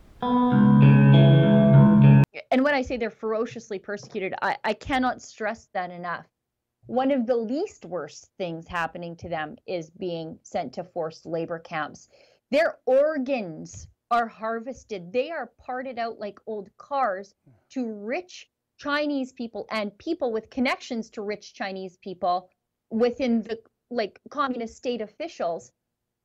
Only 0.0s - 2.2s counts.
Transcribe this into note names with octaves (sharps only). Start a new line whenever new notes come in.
B3
C#2
C#3
E3
C#2
C#2
C#3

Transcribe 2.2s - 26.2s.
and when I say they're ferociously persecuted, I, I cannot stress that enough. one of the least worst things happening to them is being sent to forced labor camps. Their organs are harvested, they are parted out like old cars to rich Chinese people and people with connections to rich Chinese people within the like communist state officials.